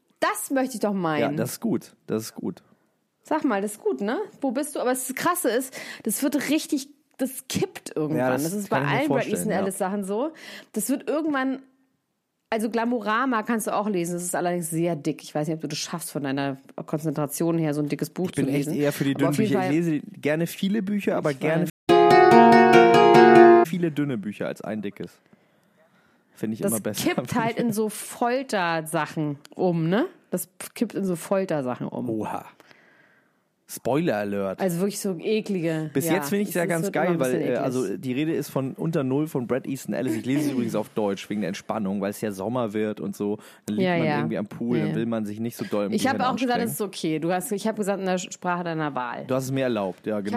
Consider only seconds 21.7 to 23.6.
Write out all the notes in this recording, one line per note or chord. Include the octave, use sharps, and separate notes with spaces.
F3 G#4
F#4
A#3
F#4
F3 A#4
G#4
A#3 F#4
F4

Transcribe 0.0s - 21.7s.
das möchte ich doch ja, meinen. das ist gut. Das ist gut. Sag mal, das ist gut, ne? Wo bist du? Aber das Krasse ist, das wird richtig, das kippt irgendwann. Ja, das, das ist bei allen Bret vorstellen, Easton Ellis Sachen so. Das wird irgendwann, also Glamorama kannst du auch lesen. Das ist allerdings sehr dick. Ich weiß nicht, ob du das schaffst von deiner Konzentration her, so ein dickes Buch Ich bin zu echt lesen. eher für die dünnen Bücher. Ich lese gerne viele Bücher, aber gerne weiß.